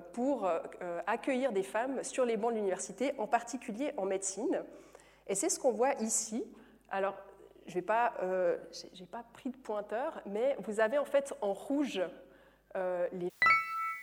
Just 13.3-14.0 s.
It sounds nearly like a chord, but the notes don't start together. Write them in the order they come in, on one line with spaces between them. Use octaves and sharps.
B6 E6 C#7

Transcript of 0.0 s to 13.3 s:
pour euh, accueillir des femmes sur les bancs de l'université, en particulier en médecine. Et c'est ce qu'on voit ici. Alors, je n'ai pas, euh, pas, pris de pointeur, mais vous avez en fait en rouge les